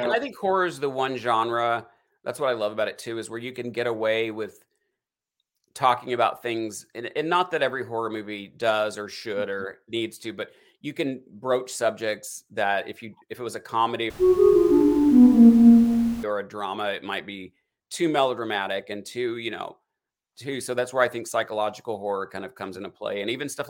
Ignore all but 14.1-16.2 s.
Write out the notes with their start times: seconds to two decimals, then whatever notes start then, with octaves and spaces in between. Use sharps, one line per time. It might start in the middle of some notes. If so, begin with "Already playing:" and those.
14.20 F#4
14.37 G#4
14.54 F4
14.70 D4
14.87 D4
15.10 B3
15.33 A#3
15.55 A#3